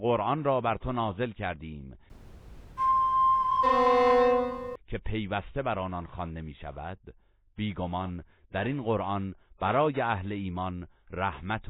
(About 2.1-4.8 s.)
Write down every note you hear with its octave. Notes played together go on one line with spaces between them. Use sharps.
C6
B3 C4 B4